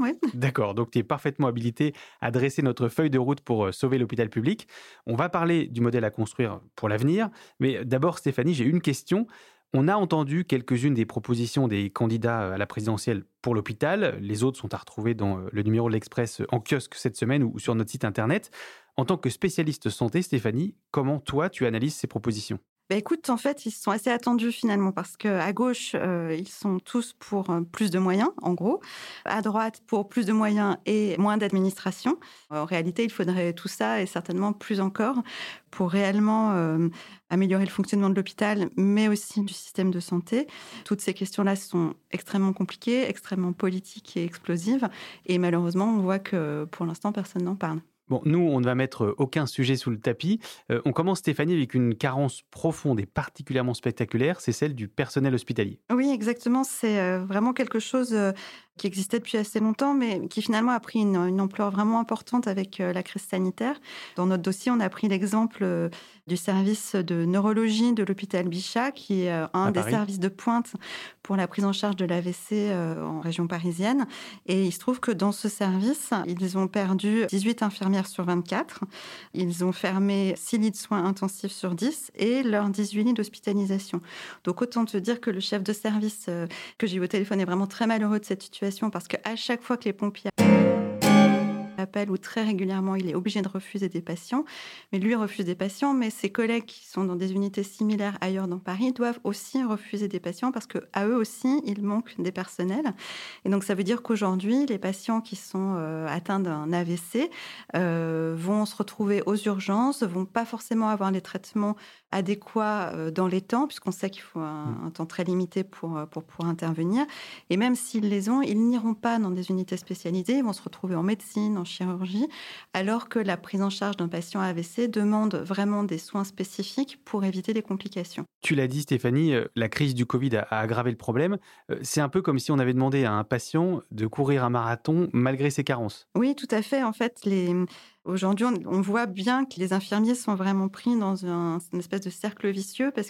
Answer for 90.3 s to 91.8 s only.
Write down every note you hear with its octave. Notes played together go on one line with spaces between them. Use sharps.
G#2 F3 A#3 C#4
D#3 G#3 C#4 G4 C#5